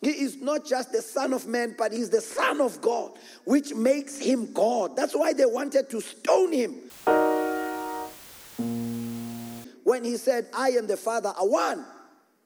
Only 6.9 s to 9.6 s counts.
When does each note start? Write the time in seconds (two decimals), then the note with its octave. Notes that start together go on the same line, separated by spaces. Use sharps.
7.07 D#4 F#4 A#4 D5 D#5 F#5
8.59 A#2